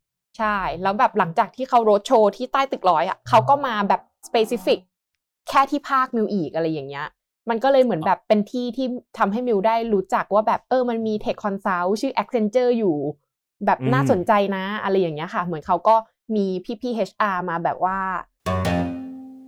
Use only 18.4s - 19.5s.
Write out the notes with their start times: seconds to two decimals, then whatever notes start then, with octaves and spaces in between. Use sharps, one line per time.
18.46 F#2
18.65 F2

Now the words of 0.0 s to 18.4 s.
ใช่ แล้วแบบหลังจากที่เขารถโชว์ที่ใต้ตึกร้อยอะเขาก็มาแบบ specific แค่ที่ภาคมิวอีกอะไรอย่างเงี้ยมันก็เลยเหมือนแบบเป็นที่ที่ ทำให้มิวได้รู้จักว่าแบบเออมันมี tech consult ชื่อ Accenture อยู่ แบบอืมน่าสนใจนะ อะไรอย่างเงี้ยค่ะ เหมือนเขาก็มี พี่ๆ HR มาแบบว่า